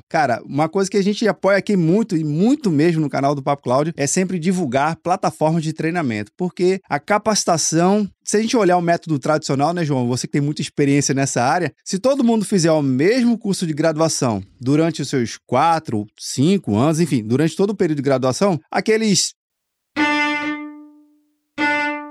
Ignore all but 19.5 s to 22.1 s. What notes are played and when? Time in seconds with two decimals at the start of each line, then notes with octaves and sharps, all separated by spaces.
19.96 D4
21.57 D4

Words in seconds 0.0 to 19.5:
Cara, uma coisa que a gente apoia aqui muito, e muito mesmo no canal do Papo Cláudio, é sempre divulgar plataformas de treinamento, porque a capacitação se a gente olhar o método tradicional, né, João? Você que tem muita experiência nessa área, se todo mundo fizer o mesmo curso de graduação durante os seus quatro, cinco anos, enfim, durante todo o período de graduação, aqueles